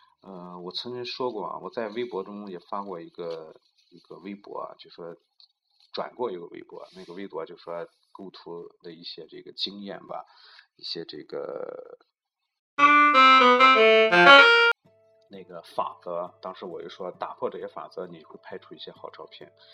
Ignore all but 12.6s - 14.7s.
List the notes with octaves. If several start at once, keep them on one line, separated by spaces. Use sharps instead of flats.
D4
C4
B3
C4
A3
F3
C#4
A#4